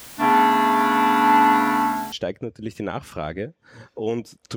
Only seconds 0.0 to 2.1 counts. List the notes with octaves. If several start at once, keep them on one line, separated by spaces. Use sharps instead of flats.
C#3 A3 B3 C#4 D4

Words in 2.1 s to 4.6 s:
steigt natürlich die Nachfrage. Und du